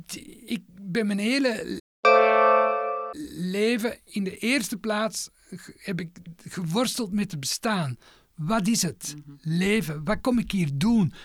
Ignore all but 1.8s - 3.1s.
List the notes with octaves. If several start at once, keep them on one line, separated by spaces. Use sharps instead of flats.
A3 A4 C5 C#5 F5 D6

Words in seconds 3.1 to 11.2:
leven in de eerste plaats heb ik geworsteld met het bestaan. Wat is het? Leven. Wat kom ik hier doen?